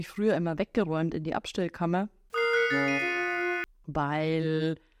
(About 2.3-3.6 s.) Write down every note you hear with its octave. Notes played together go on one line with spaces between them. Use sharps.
A#4 D#6 F#6 C7
F#6 B6 C#7
C#3 A6
D#7
F4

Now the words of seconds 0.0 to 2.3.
ich früher immer weggeräumt in die Abstellkammer,